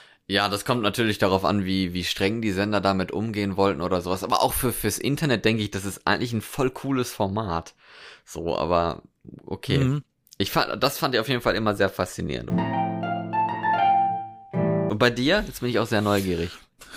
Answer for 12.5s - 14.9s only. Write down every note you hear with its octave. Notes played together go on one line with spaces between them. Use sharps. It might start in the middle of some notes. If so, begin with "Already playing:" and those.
Already playing: A2 F3 A3 C4
A#5
G5
F5
A5
A#5
A5
F5
G5
A2 E3 G3